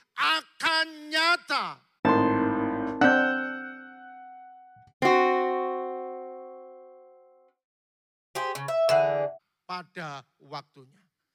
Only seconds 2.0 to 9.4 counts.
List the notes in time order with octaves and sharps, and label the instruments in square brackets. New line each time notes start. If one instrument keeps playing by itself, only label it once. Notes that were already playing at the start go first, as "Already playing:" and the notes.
[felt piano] G#1 A2 [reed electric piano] C4 D#4 A#4 [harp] A5 C6
[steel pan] C4 D4 [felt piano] F#5 [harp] E6 G6 [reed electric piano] F#6
[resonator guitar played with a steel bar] C4 F#4
[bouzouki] G4 G#4 C5
C#3
E5
[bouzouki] D3 E3 G#4 [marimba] E5 F#5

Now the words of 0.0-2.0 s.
akan nyata